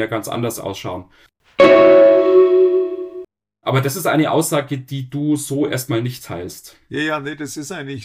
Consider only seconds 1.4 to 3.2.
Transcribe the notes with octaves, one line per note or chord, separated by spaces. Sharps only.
E4 F#4 C#5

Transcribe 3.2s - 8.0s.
Aber das ist eine Aussage, die du so erstmal nicht teilst. Ja, ja, nee, das ist eigentlich